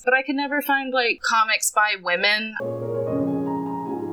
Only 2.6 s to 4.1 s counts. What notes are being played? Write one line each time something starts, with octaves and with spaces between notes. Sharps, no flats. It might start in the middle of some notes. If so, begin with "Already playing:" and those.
Already playing: A#2 G#3 G#4 C#5
A#4
C#5
F2 C#3 G#3 D#5
G#5
A#5
A#5
G#2 F3 G#3 G#5